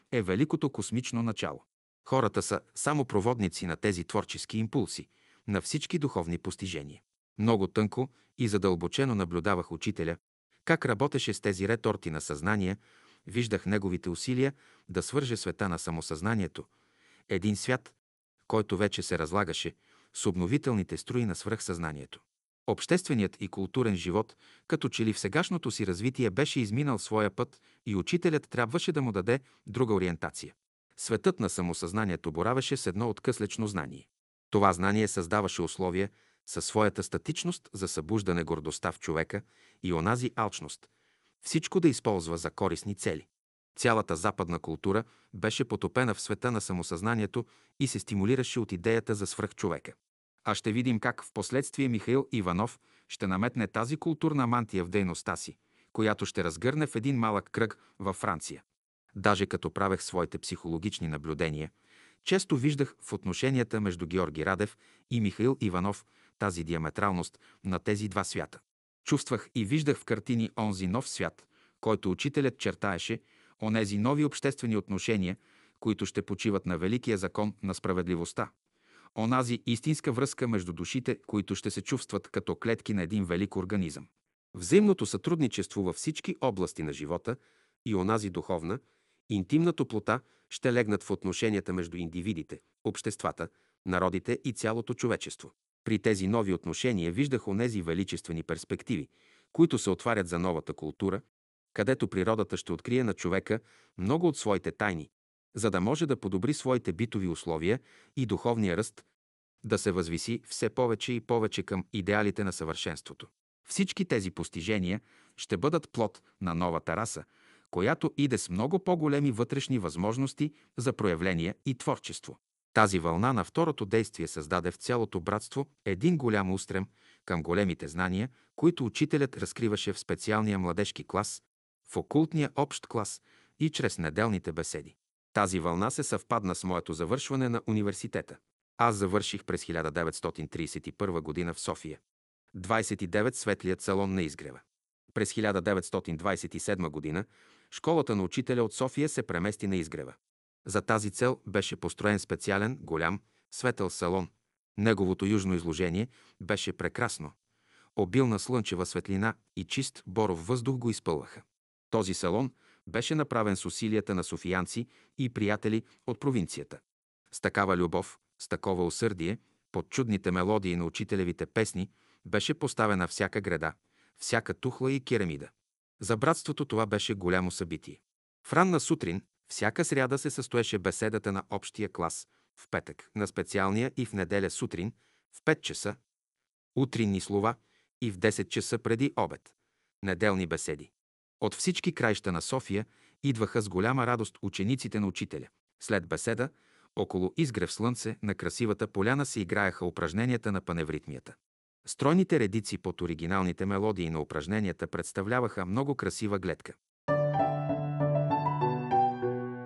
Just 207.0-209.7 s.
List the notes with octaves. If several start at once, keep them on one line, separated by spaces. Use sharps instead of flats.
D3 D5
G5
D3 E5
D3 E5
D3 D5
E5
D3 A5
B5
B2 A5
B2 G5
B2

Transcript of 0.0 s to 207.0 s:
е великото космично начало. Хората са само проводници на тези творчески импулси, на всички духовни постижения. Много тънко и задълбочено наблюдавах учителя, как работеше с тези реторти на съзнание, виждах неговите усилия да свърже света на самосъзнанието, един свят, който вече се разлагаше с обновителните струи на свръхсъзнанието. Общественият и културен живот, като че ли в сегашното си развитие беше изминал своя път и учителят трябваше да му даде друга ориентация. Светът на самосъзнанието боравеше с едно откъслечно знание. Това знание създаваше условия със своята статичност за събуждане гордостта в човека и онази алчност, всичко да използва за корисни цели. Цялата западна култура беше потопена в света на самосъзнанието и се стимулираше от идеята за свръхчовека. А ще видим как в последствие Михаил Иванов ще наметне тази културна мантия в дейността си, която ще разгърне в един малък кръг във Франция. Даже като правех своите психологични наблюдения, често виждах в отношенията между Георги Радев и Михаил Иванов тази диаметралност на тези два свята. Чувствах и виждах в картини онзи нов свят, който учителят чертаеше, онези нови обществени отношения, които ще почиват на великия закон на справедливостта. Онази истинска връзка между душите, които ще се чувстват като клетки на един велик организъм. Взаимното сътрудничество във всички области на живота и онази духовна, интимна топлота ще легнат в отношенията между индивидите, обществата, народите и цялото човечество. При тези нови отношения виждах онези величествени перспективи, които се отварят за новата култура, където природата ще открие на човека много от своите тайни, за да може да подобри своите битови условия и духовния ръст, да се възвиси все повече и повече към идеалите на съвършенството. Всички тези постижения ще бъдат плод на новата раса, която иде с много по-големи вътрешни възможности за проявление и творчество. Тази вълна на второто действие създаде в цялото братство един голям устрем към големите знания, които учителят разкриваше в специалния младежки клас, в окултния общ клас и чрез неделните беседи. Тази вълна се съвпадна с моето завършване на университета. Аз завърших през 1931 г. в София. 29 Светлият салон на изгрева. През 1927 г. школата на учителя от София се премести на изгрева. За тази цел беше построен специален, голям, светъл салон. Неговото южно изложение беше прекрасно. Обилна слънчева светлина и чист боров въздух го изпълваха. Този салон беше направен с усилията на софиянци и приятели от провинцията. С такава любов, с такова усърдие, под чудните мелодии на учителевите песни, беше поставена всяка града, всяка тухла и керамида. За братството това беше голямо събитие. В ранна сутрин, всяка сряда се състоеше беседата на общия клас, в петък, на специалния и в неделя сутрин, в 5 часа, утринни слова и в 10 часа преди обед, неделни беседи. От всички краища на София идваха с голяма радост учениците на учителя. След беседа, около изгрев слънце, на красивата поляна се играеха упражненията на паневритмията. Стройните редици под оригиналните мелодии на упражненията представляваха много красива гледка.